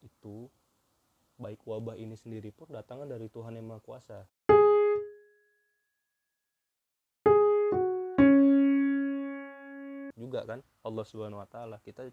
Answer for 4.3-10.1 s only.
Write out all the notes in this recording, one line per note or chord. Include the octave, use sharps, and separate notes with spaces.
G#4
G#4
F#4
C#4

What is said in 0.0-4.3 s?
itu baik wabah ini sendiri pun datangnya dari Tuhan yang Maha Kuasa